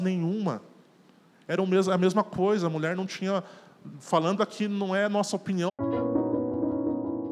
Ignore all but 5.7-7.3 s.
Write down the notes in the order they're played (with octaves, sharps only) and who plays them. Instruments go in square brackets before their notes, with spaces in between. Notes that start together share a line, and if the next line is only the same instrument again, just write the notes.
[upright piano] A#2 C#4 E4
B3
A#3 C#4
D#4 F#4
B3 D#4
C#4 E4
D#4
C#4 E4
B3 D#4
C#4 E4